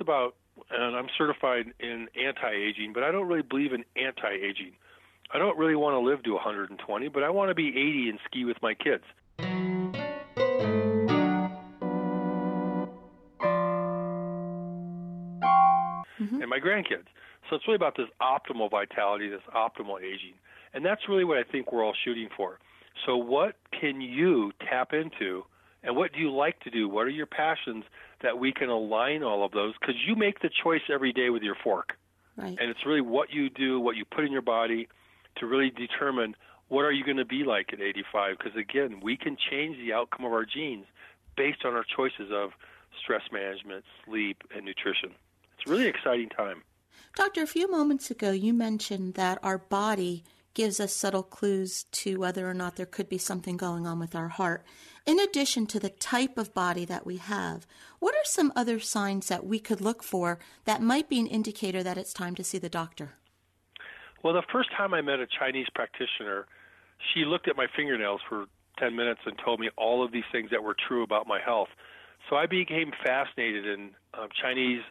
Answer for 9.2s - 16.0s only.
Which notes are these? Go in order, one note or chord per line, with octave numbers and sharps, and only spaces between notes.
E3 F#3
C#4 D4
B3 C5
G#2 A3 E4
D#3 F#3 D4
F3 F#3 B3 D4 B4
F3 D5 B5 C6
F5 G5 C6 C#6